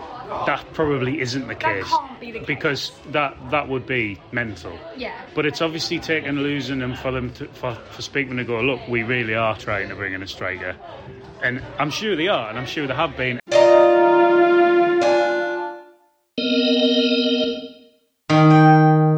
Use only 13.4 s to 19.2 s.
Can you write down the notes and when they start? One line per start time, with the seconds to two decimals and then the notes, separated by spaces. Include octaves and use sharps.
13.52 F4 D5 D#5 A#5
15.01 D4 G#5
16.38 B3 C4 A#4 D#5
18.30 D#3
18.50 G5